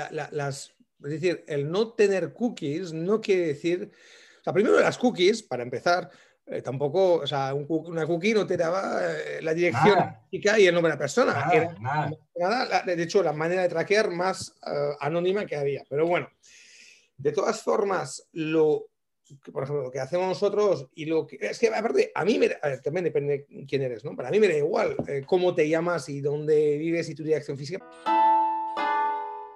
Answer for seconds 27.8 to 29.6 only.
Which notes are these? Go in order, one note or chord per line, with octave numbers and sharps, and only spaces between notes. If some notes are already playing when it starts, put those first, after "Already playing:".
Already playing: E3 B3
A3 E4 A4
D4 G#4 B4 D5